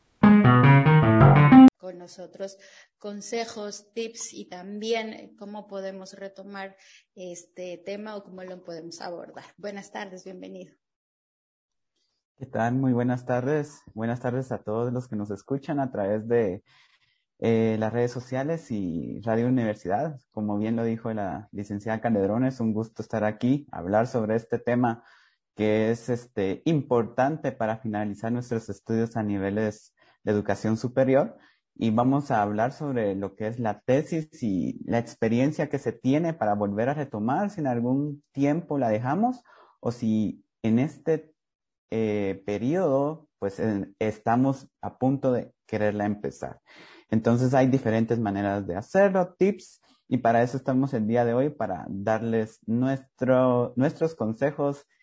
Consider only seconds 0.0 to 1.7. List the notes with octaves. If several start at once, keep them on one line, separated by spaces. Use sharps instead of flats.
G#3
B2
C#3
D#3
A2
F#1
D3
C4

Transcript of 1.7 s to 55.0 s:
nosotros consejos, tips y también cómo podemos retomar este tema o cómo lo podemos abordar. Buenas tardes, bienvenido. ¿Qué tal? Muy buenas tardes. Buenas tardes a todos los que nos escuchan a través de eh, las redes sociales y Radio Universidad. Como bien lo dijo la licenciada Calderón, es un gusto estar aquí, hablar sobre este tema que es este, importante para finalizar nuestros estudios a niveles de educación superior y vamos a hablar sobre lo que es la tesis y la experiencia que se tiene para volver a retomar si en algún tiempo la dejamos o si en este eh, periodo pues estamos a punto de quererla empezar. Entonces hay diferentes maneras de hacerlo, tips, y para eso estamos el día de hoy para darles nuestro, nuestros consejos